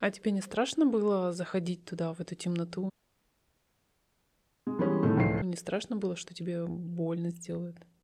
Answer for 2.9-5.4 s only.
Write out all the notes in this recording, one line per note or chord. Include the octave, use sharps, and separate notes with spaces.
G#3
E3 G3 G#3 B3 C#4
A2 D#3 A3
C#2 A2 F3 C#4 C7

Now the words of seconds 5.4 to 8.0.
Не страшно было, что тебе больно сделают?